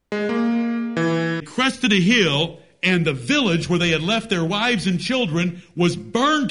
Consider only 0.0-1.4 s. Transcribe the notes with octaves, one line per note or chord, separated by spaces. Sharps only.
G#3
A#3
E3